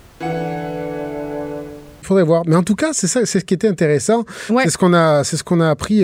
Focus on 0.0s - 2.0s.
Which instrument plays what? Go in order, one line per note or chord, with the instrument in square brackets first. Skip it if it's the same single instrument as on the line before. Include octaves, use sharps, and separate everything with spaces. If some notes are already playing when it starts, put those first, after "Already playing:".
[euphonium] D3 [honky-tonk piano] E3 F#5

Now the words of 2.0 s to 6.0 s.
Il faudrait voir. Mais en tout cas, c'est ça, c'est ce qui était intéressant. C'est ce qu'on a, c'est ce qu'on a appris.